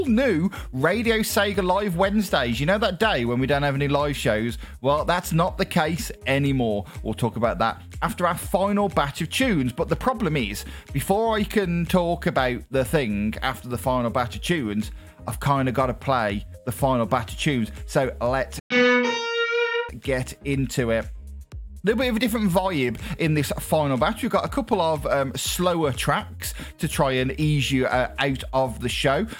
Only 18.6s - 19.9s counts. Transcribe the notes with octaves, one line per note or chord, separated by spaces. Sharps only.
B3
A#4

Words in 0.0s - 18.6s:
new Radio Sega Live Wednesdays. You know that day when we don't have any live shows? Well, that's not the case anymore. We'll talk about that after our final batch of tunes. But the problem is, before I can talk about the thing after the final batch of tunes, I've kind of got to play the final batch of tunes. So let's